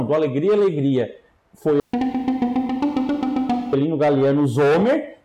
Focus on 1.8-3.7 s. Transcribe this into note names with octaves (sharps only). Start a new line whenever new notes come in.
B3
C4
C4
C4
B3
C4
C4
D4
C4
D4
C4
C4
B3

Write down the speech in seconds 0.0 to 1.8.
do Alegria Alegria, foi